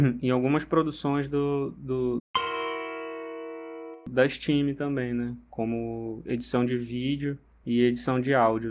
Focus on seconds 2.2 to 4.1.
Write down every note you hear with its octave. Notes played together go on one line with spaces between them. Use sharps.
E4 F#4 A#4 C6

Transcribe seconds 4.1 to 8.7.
da Steam também, né? Como edição de vídeo e edição de áudio,